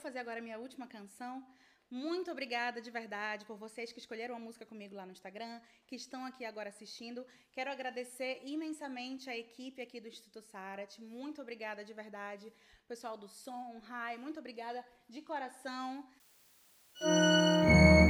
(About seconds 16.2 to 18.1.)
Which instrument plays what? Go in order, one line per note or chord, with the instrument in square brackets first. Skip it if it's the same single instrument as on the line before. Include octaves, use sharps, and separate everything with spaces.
[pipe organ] F3 D#4 [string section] F#6
[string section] D#2 F#3 C#7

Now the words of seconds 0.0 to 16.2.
fazer agora a minha última canção. Muito obrigada de verdade por vocês que escolheram a música comigo lá no Instagram, que estão aqui agora assistindo. Quero agradecer imensamente a equipe aqui do Instituto Sarat. Muito obrigada de verdade. Pessoal do som, Rai, muito obrigada de coração.